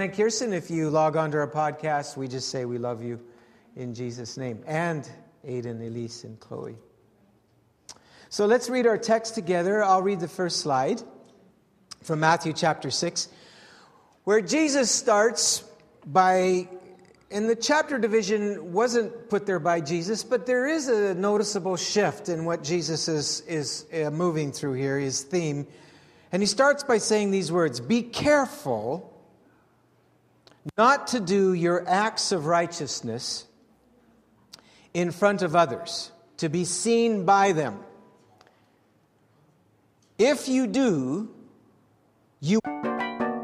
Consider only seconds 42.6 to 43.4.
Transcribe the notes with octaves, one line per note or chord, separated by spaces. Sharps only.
D4 F#5
A#3 F#4 C5 D5
F5 G5 B5
A#3 B3 F#4 D5 D#5 A5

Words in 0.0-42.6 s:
and Kirsten, if you log onto our podcast, we just say we love you in Jesus' name. And Aiden, Elise, and Chloe. So let's read our text together. I'll read the first slide from Matthew chapter 6, where Jesus starts by, and the chapter division wasn't put there by Jesus, but there is a noticeable shift in what Jesus is, is uh, moving through here, his theme. And he starts by saying these words Be careful not to do your acts of righteousness in front of others, to be seen by them. If you do, you